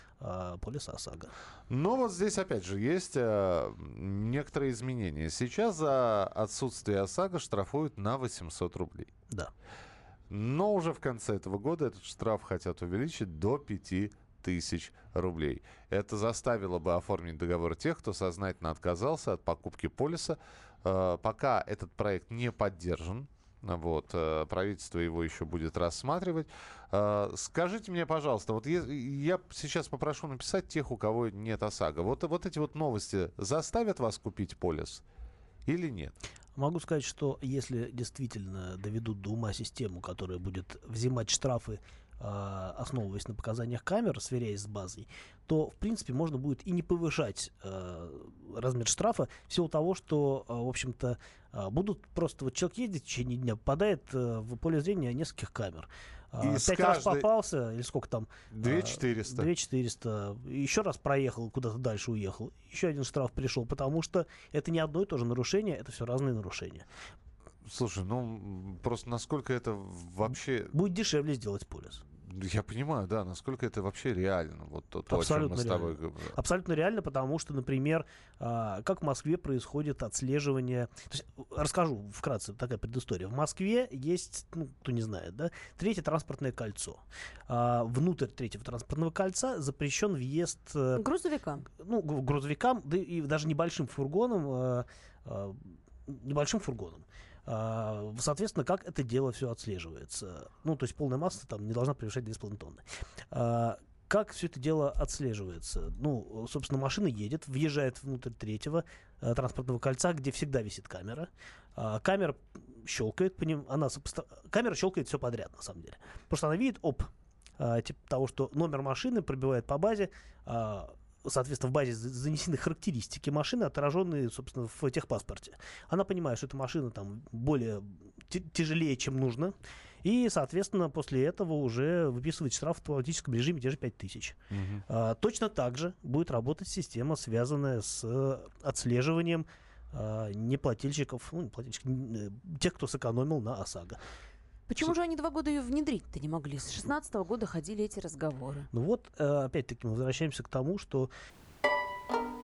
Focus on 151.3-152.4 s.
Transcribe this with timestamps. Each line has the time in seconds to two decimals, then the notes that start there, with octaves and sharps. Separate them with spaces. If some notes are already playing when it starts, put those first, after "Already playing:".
151.64 D5 B5
152.09 B3 D4 A#4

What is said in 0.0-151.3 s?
э, полиса ОСАГО. Но вот здесь, опять же, есть э, некоторые изменения. Сейчас за отсутствие ОСАГО штрафуют на 800 рублей. Да. Но уже в конце этого года этот штраф хотят увеличить до 5 тысяч рублей. Это заставило бы оформить договор тех, кто сознательно отказался от покупки полиса. Э, пока этот проект не поддержан, вот, э, правительство его еще будет рассматривать. Э, Скажите мне, пожалуйста, вот я сейчас попрошу написать тех, у кого нет ОСАГО. Вот, вот эти вот новости заставят вас купить полис или нет? Могу сказать, что если действительно доведут до ума систему, которая будет взимать штрафы, основываясь на показаниях камер, сверяясь с базой, то, в принципе, можно будет и не повышать э, размер штрафа в силу того, что, э, в общем-то, будут просто... Вот человек ездит в течение дня, попадает в поле зрения нескольких камер. И А, Пять раз каждой- попался, или сколько там? 2400. 2400. Еще раз проехал, куда-то дальше уехал. Еще один штраф пришел, потому что это не одно и то же нарушение, это все разные нарушения. Слушай, ну просто насколько это вообще... Будет дешевле сделать полис. Я понимаю, да, насколько это вообще реально. Вот то, то, о чем Абсолютно мы с тобой реально. говорим. Абсолютно реально, потому что, например, а, как в Москве происходит отслеживание. То есть, расскажу вкратце такая предыстория. В Москве есть, ну, кто не знает, да, третье транспортное кольцо. А, внутрь третьего транспортного кольца запрещен въезд. э, Грузовикам. ну, грузовикам, да и даже небольшим фургоном, э, э, небольшим фургоном. А, Соответственно, как это дело все отслеживается? Ну, то есть полная масса там не должна превышать 2,5 тонны. А, Как все это дело отслеживается? Ну, собственно, машина едет, въезжает внутрь третьего э, транспортного кольца, где всегда висит камера. А, камера щелкает по ним, она сопоста- камера щелкает все подряд, на самом деле. Потому что она видит, оп, а, типа того, что номер машины пробивает по базе, а, соответственно, в базе занесены характеристики машины, отраженные, собственно, в техпаспорте. Она понимает, что эта машина там более тяжелее, чем нужно, и, соответственно, после этого уже выписывает штраф в автоматическом режиме те же 5000. Угу. А, точно так же будет работать система, связанная с отслеживанием а, неплательщиков, ну, неплательщиков, э, тех, кто сэкономил на ОСАГО. Почему же они два года ее внедрить-то не могли? С 16 года ходили эти разговоры. Ну вот, э, опять-таки, мы возвращаемся к тому, что